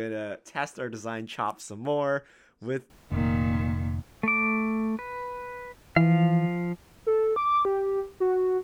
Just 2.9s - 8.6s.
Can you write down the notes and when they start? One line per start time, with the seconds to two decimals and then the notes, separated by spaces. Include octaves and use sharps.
3.12 F1 A#2 D#3
4.23 A3 D6
4.99 B4
5.96 E3 F3 F5
7.07 A4
7.36 D6
7.65 G4
8.20 F#4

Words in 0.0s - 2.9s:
going to test our design chops some more with